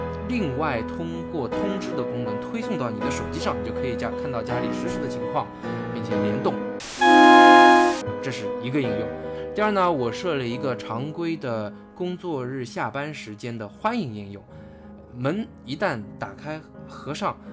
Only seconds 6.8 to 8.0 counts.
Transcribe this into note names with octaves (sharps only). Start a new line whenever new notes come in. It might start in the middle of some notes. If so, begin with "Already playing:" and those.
C4 D#4 F4 G#5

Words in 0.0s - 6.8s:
另外通过通知的功能推送到你的手机上，就可以家看到家里实时的情况，并且联动，